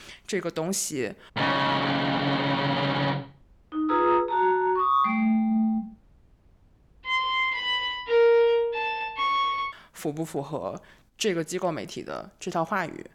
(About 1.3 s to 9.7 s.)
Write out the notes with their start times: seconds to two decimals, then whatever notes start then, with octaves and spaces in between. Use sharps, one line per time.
1.37 B1 C#3
3.72 D#4
3.89 F4 G#4 B4 A#5 D#6 E6
4.28 F#4 A5 A#5
4.75 C#6 D#6
5.04 G3 A3
7.05 C6
7.54 B5
8.07 A#4
8.74 A5
9.18 C#6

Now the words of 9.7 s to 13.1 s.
符不符合这个机构媒体的这套话语。